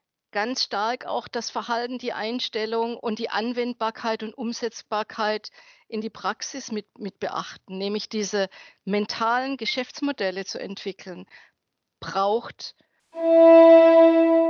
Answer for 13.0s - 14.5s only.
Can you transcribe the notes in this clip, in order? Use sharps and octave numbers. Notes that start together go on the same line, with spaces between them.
E4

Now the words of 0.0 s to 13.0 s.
ganz stark auch das Verhalten, die Einstellung und die Anwendbarkeit und Umsetzbarkeit in die Praxis mit, mit beachten, nämlich diese mentalen Geschäftsmodelle zu entwickeln, braucht